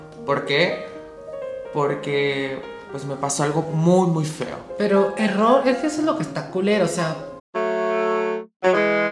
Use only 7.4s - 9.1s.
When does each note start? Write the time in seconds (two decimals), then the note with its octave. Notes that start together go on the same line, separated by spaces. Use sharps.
7.54 F#3 A3
8.63 F#3
8.72 E3 G#3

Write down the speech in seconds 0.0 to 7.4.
¿por qué? Porque pues me pasó algo muy, muy feo. Pero error, es que eso es lo que está culero, o sea,